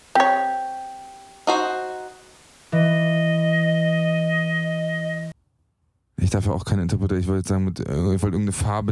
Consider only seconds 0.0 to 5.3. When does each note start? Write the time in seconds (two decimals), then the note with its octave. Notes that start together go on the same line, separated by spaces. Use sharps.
0.15 C4 G4 C#5
1.47 D#4 F#4 C5
2.72 E3 D#5